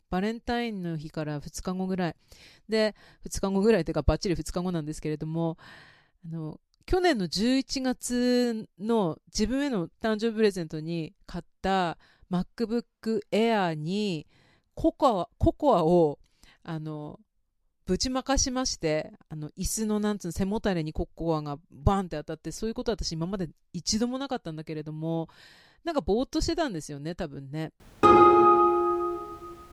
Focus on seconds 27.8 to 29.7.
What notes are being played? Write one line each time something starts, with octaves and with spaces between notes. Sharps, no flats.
F4 G#4 D#6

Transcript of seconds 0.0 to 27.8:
バレンタインの日から2日後ぐらい。で、2日後ぐらいというかバッチリ2日後なんですけれども、あの、去年の11月の自分への誕生日プレゼントに買った MacBook Air に ココア、ココアを、あの、ぶちまかしまして、あの、椅子のなんつうの背もたれにココアがバンって当たって、そういうことは私今まで一度もなかったんだけれども、なんかぼーっとしてたんですよね、多分ね。